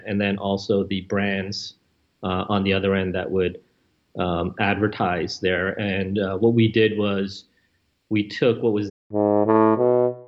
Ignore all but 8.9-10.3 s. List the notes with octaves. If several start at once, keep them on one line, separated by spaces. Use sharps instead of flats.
G#2
A2
B2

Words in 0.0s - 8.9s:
and then also the brands uh, on the other end that would um, advertise there. And uh, what we did was we took what was